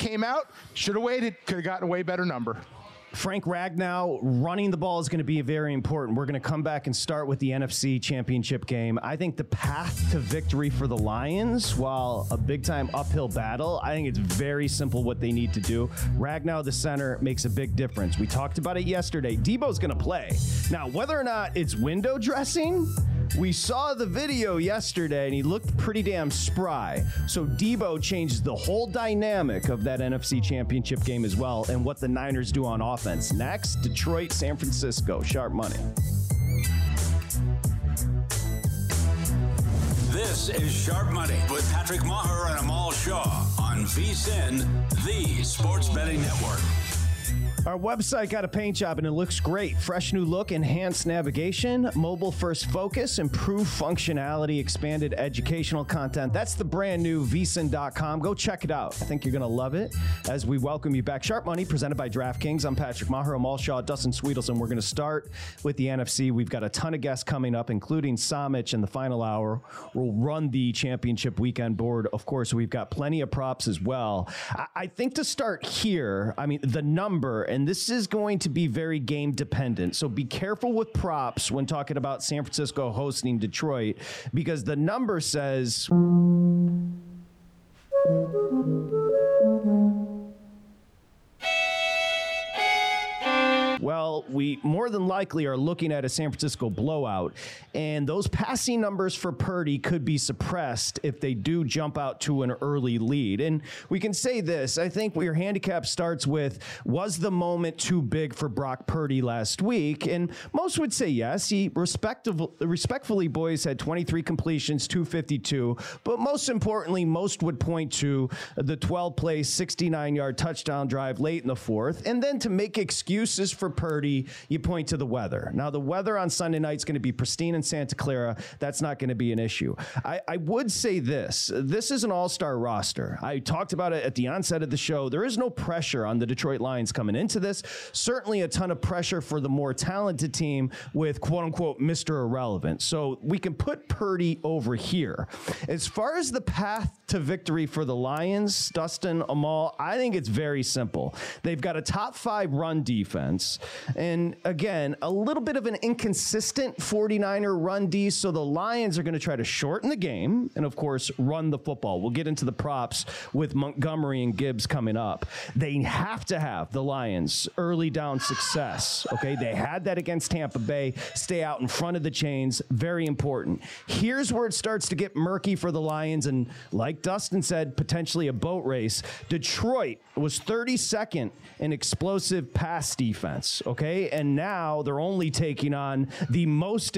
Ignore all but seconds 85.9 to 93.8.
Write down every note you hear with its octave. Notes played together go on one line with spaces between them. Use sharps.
F3
C#5
E3
G#4
C4
D#3
A4
C#5
A3
G#3
E5 F#5
G#4 F#5
C4 D4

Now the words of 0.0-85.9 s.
came out. Should have waited. Could have gotten a way better number. Frank Ragnow running the ball is going to be very important. We're going to come back and start with the NFC Championship game. I think the path to victory for the Lions, while a big time uphill battle, I think it's very simple what they need to do. Ragnow, the center, makes a big difference. We talked about it yesterday. Deebo's going to play. Now, whether or not it's window dressing, we saw the video yesterday and he looked pretty damn spry. So Deebo changes the whole dynamic of that NFC championship game as well and what the Niners do on offense. Next, Detroit, San Francisco. Sharp money. This is Sharp Money with Patrick Meagher and Amal Shah on VSIN, the Sports Betting Network. Our website got a paint job and it looks great. Fresh new look, enhanced navigation, mobile first focus, improved functionality, expanded educational content. That's the brand new vsin.com. Go check it out. I think you're going to love it as we welcome you back. Sharp Money presented by DraftKings. I'm Patrick Meagher, Amal Shah, Dustin Swedelson. We're going to start with the NFC. We've got a ton of guests coming up, including Somich in the final hour. We'll run the championship weekend board. Of course, we've got plenty of props as well. I, I think to start here, I mean, the number, and this is going to be very game dependent. So be careful with props when talking about San Francisco hosting Detroit because the number says,